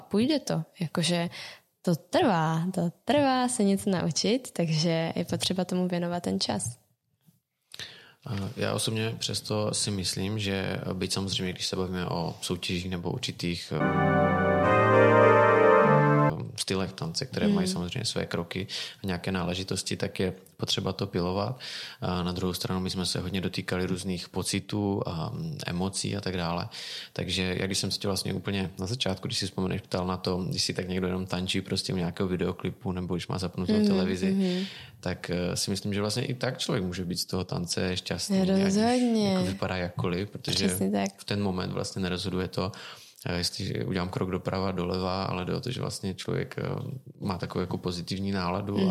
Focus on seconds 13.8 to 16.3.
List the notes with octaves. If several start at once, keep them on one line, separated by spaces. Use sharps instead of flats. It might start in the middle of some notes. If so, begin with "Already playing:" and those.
Already playing: F#2 D#3 G3 C4 D5 F#5
A2 G3 D4 C5 D#5
A#4 D5
A4 C5
D3 A3 D4